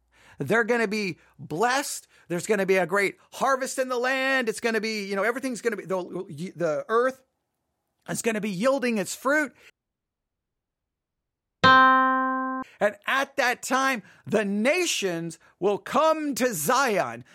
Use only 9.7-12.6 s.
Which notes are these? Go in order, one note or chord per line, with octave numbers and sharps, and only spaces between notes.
C4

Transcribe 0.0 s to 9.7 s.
They're going to be blessed there's going to be a great harvest in the land. It's going to be, you know, everything's going to be, the, the earth is going to be yielding its fruit.